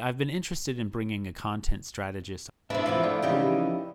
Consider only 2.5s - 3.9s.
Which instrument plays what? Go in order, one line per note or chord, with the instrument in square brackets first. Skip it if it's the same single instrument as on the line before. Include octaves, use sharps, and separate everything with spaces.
[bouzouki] B3 E4 [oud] D4 [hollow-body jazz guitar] C5 E5
[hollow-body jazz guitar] C3 E3 [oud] F3 D4 F4
[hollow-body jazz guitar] A3 [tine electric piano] D5 F5
[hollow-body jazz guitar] F2 C#3 E3 [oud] D#4 G4 C#5